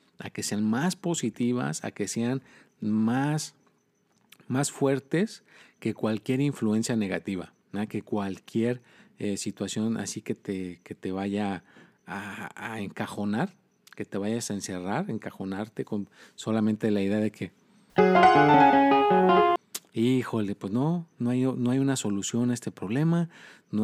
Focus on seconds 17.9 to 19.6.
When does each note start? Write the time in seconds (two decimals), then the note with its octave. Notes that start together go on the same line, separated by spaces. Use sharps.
17.98 F#3 G#4
18.15 F4 F5
18.23 F#5
18.35 D3 G#5
18.48 A5
18.54 C#4
18.60 G#5
18.73 C#4 G#5
18.91 G#4
19.10 F#3
19.23 F#4
19.29 F4
19.36 G#4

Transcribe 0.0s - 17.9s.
a que sean más positivas, a que sean más más fuertes que cualquier influencia negativa, que cualquier eh, situación así que te, que te vaya a, encajonar, que te vayas a encerrar, encajonarte con solamente la idea de que,